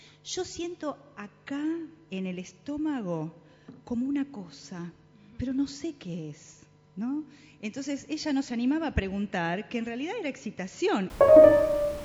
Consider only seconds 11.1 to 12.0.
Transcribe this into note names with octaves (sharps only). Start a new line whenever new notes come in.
C#5
D#5
D#4
D5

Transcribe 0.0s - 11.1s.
yo siento acá en el estómago como una cosa pero no sé qué es, ¿no? Entonces ella no se animaba a preguntar, que en realidad era excitación.